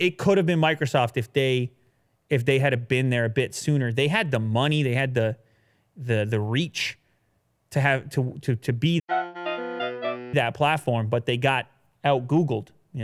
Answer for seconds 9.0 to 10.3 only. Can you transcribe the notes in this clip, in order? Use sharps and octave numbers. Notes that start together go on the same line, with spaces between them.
F3 E5 F#5
F3
D#5 F5
B3
B2 D#5 F5
B2 D5 E5